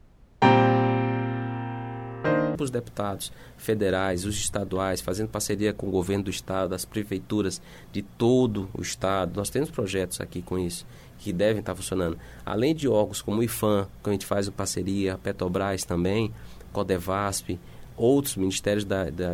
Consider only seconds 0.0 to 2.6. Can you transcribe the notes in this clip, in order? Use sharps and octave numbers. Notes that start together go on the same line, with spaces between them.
A#2 G3 C4 G5 A#5
D#3 A#3 D4 C5 D#5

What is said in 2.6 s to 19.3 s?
para os deputados federais, os estaduais, fazendo parceria com o governo do estado, as prefeituras de todo o estado, nós temos projetos aqui com isso que devem estar funcionando. Além de órgãos como o IFAM, que a gente faz parceria, Petrobras também, Codevasp, outros ministérios da, da,